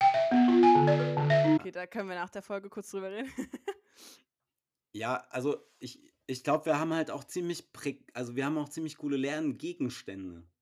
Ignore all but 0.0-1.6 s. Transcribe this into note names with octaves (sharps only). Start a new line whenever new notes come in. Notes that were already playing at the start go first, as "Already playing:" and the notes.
G5
E5
B3
F4
G#5
D3
D5
B4
D3
E5
D#4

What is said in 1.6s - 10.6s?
okay, da können wir nach der Folge kurz drüber reden. Ja, also ich, ich glaube, wir haben halt auch ziemlich, also wir haben auch ziemlich coole Lerngegenstände.